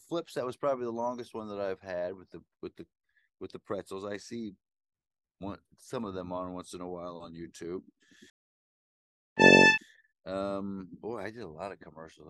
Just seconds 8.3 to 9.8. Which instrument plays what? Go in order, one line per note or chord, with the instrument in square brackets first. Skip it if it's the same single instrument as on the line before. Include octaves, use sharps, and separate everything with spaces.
[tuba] F#1 [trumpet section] A5